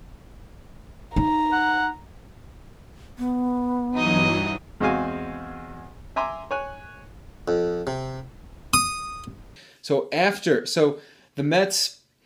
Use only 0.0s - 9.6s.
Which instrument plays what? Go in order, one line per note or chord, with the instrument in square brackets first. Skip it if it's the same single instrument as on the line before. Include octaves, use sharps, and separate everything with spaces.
[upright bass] D#4 [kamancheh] A#5
[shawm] F#5
[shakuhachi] B3
[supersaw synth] G2 E3 F#3 [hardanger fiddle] D#4 D#5
[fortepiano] E2 G#3 C4 F#4 F5 G#5
E5 G#5 A#5 C6 D6
C#5 G#5 F#6
[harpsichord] F2
C3
D#6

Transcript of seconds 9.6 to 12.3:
So after, so the Mets,